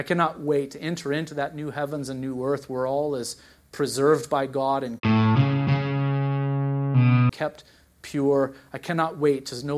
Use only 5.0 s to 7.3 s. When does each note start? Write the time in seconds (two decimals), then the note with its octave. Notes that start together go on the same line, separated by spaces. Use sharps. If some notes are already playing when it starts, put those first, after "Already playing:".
5.05 A2
5.37 C#3
5.68 C#3
6.94 B2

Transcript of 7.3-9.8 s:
kept pure. I cannot wait to no